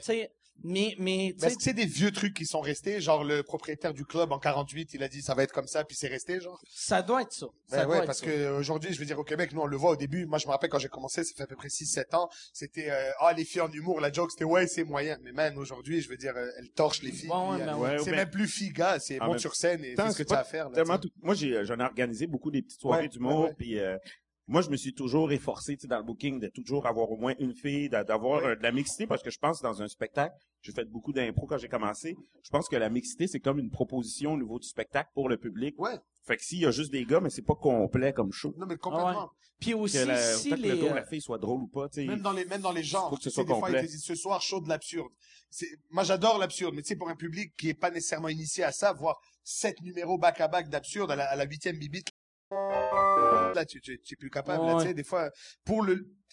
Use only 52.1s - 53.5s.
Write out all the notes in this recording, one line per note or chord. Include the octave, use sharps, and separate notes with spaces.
G3
C5 D#5 A5
G3 B5 D6 B6
A#2 D#4 G4
F#2 A3 A4